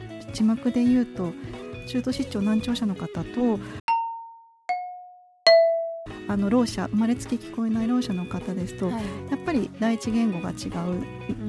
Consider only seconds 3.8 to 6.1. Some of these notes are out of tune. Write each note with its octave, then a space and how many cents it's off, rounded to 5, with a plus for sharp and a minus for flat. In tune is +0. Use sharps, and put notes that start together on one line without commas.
A#5 -30
F#5 -40
E5 +10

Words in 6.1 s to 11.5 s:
あのろう者生まれつき聞こえないろう者の方ですと、はい。やっぱり第一言語が違うあうん。